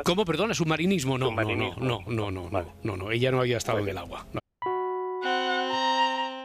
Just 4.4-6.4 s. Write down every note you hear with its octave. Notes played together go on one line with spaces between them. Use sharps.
F#4 B5
C4 F#5
A#5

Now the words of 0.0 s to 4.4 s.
¿Cómo, perdona? ¿Submarinismo? No, Submarinismo. no, no, no, no, no, no, no, ella no había estado en el agua, no